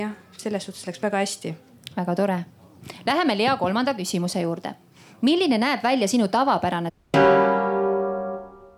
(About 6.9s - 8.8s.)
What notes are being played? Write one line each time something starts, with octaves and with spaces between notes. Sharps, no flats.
G2 F#3 G3 A#3 C#4 G4